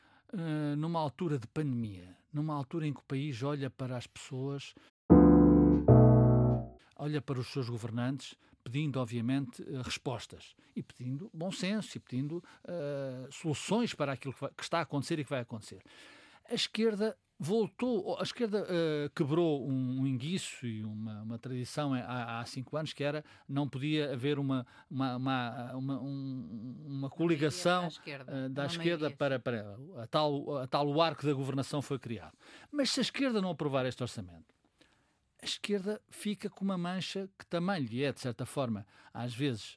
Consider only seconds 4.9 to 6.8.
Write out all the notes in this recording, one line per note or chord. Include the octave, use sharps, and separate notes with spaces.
D2 D3 F3 B3
B1 B2 A3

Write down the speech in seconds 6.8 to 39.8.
olha para os seus governantes, pedindo, obviamente, uh, respostas e pedindo bom senso e pedindo uh, soluções para aquilo que, vai, que está a acontecer e que vai acontecer. A esquerda voltou, a esquerda uh, quebrou um, um enguiço e uma, uma tradição há, há, cinco anos que era não podia haver uma, uma, uma, uma, um, uma coligação esquerda, uh, da esquerda para, para a tal, a tal o arco da governação foi criado. Mas se a esquerda não aprovar este orçamento, a esquerda fica com uma mancha que também lhe é, de certa forma, às vezes